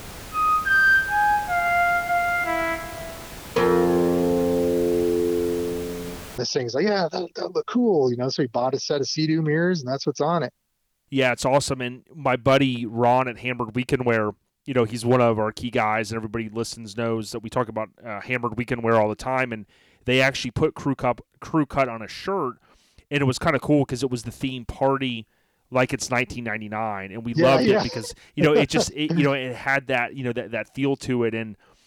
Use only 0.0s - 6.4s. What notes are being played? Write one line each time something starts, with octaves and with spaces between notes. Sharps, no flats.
D#6
G6
G#5
F5
F5
E4
F2 A#4